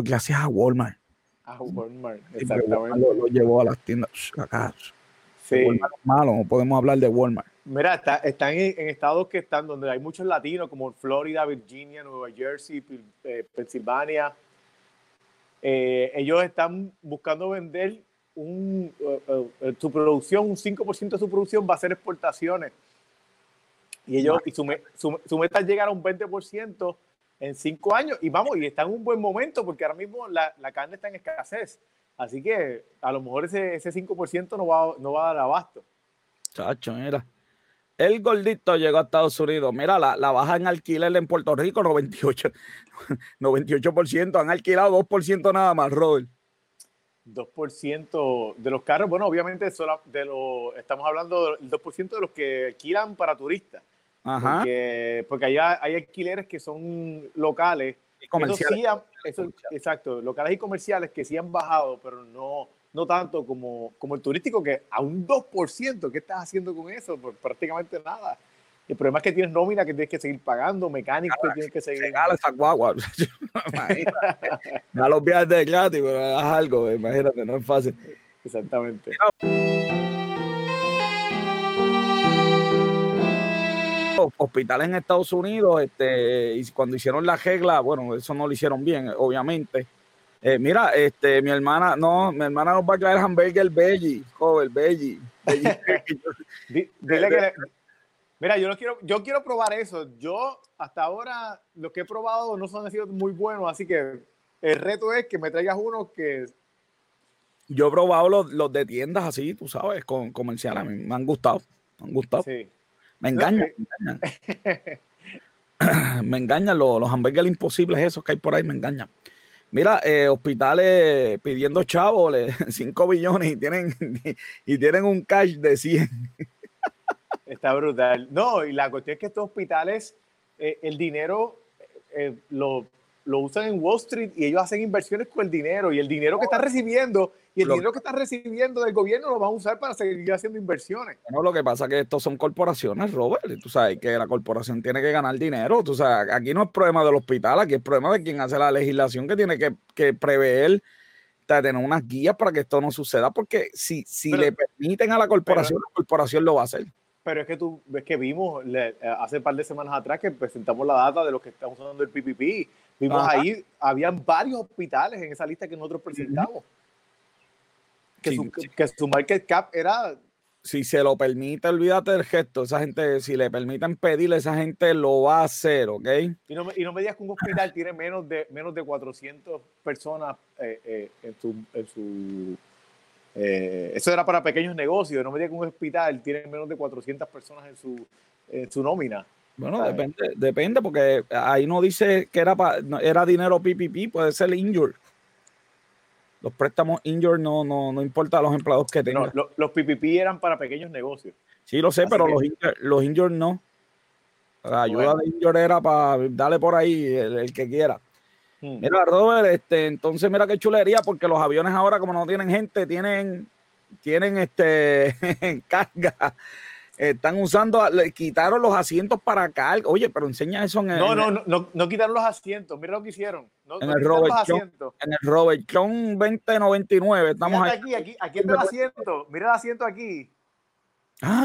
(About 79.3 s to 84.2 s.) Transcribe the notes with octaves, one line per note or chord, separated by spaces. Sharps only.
E3 G3 E5
F3 G4
E3 A#4
C5
F3
G#4
F3 G#3 G4
G3 A#3
E3 G3
E3 G3
G3
F3 G#3 E4